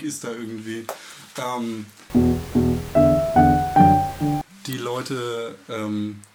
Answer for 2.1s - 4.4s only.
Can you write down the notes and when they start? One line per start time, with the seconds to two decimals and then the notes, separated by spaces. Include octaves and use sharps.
2.14 E2 B2
2.55 E2 B2
2.95 E2 D3 E5
3.36 E2 D3 F#5
3.76 F#2 D3 G5
4.21 D3